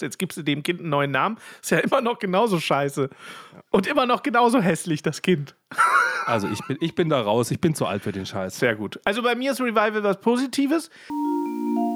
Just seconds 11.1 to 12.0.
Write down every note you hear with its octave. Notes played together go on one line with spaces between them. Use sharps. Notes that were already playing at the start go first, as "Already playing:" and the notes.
Already playing: D4 A#5
F4
A#3
A#3
F5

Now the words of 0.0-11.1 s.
Jetzt gibst du dem Kind einen neuen Namen. Ist ja immer noch genauso scheiße. Und immer noch genauso hässlich, das Kind. Also ich bin, ich bin da raus, ich bin zu alt für den Scheiß. Sehr gut. Also bei mir ist Revival was Positives.